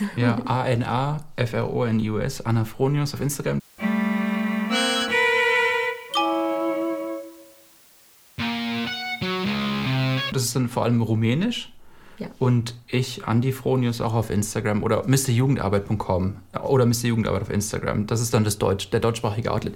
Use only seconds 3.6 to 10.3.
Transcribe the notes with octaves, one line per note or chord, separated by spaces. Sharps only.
G3 A3
A#3 C4 E6 F#6 G#6
A#4 B4
E4 C#5 G#5 D6 G7
A#2
F#5
F#3
C#2 G#3
C3
C#5